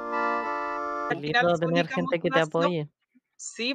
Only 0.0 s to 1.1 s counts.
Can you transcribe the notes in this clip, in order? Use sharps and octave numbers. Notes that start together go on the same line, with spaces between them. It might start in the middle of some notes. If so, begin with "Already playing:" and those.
Already playing: A#3 D4 F4
A5 B5
D4 F4 A4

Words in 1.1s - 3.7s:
al final tener gente que te apoye. Sí,